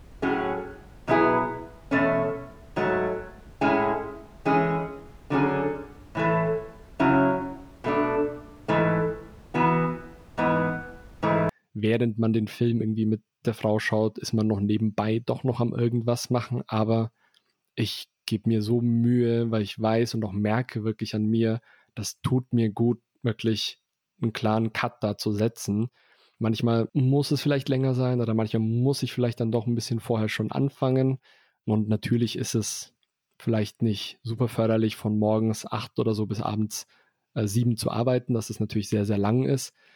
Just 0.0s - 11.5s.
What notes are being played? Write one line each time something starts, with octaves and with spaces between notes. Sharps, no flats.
A2 F#3 C#4 G#4
B2 F#3 B3 E4 G#4
E2 B2 A3 C#4
G#2 F#3 A3
A2 G#3 C#4 E4 G#4
E3 G#3 C#4 G#4
D3 F#3 C#4 G#4
A2 E3 A3
F#2 C#3 F#3 C#4 E4
B2 A3 D4
G#2 E3 A3
E3 B3 F#4
G#2 E3 B3
G#2 E3 A3